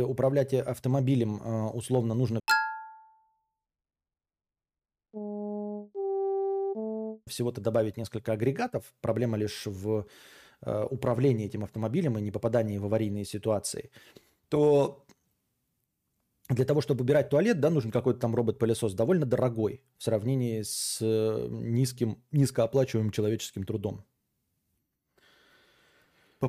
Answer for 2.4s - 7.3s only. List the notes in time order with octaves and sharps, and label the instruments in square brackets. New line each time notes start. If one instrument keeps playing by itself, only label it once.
[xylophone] A5 F6 G#6
[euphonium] G#3
G4
A3